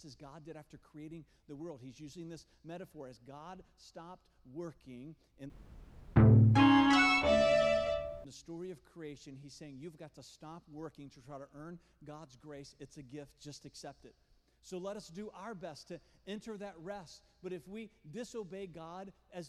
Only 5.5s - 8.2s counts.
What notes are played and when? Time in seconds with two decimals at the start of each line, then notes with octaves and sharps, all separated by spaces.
6.16 D2 A2 C3
6.55 C#4 D#4 G#5 C6
6.90 F#5 B5 C#6 E6
7.23 D2 D5 E5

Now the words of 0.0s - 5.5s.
as God did after creating the world. He's using this metaphor. As God stopped working in